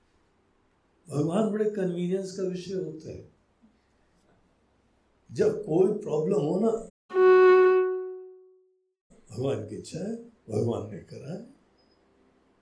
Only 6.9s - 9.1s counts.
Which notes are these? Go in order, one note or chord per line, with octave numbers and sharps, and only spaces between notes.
F#4